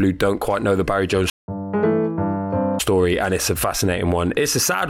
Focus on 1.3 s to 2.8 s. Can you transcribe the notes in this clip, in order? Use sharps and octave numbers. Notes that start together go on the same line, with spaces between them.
G2
G#3
E3 A3
G2
G2 C4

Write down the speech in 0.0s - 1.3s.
who don't quite know the Barry Jones